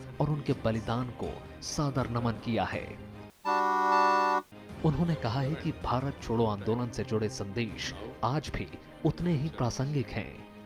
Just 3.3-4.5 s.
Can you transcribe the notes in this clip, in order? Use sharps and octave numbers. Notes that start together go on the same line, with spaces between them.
G3 D4 F#4 A5
A5